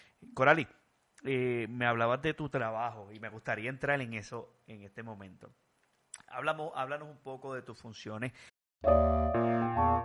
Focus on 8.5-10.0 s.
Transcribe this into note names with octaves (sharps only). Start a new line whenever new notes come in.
D#2 C#5 D5 E5 F5 D#6
A#2 A#3
G5
E2 F5 A5 C#6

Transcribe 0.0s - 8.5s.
Corali, eh, me hablabas de tu trabajo y me gustaría entrar en eso en este momento. Hablamos, háblanos un poco de tus funciones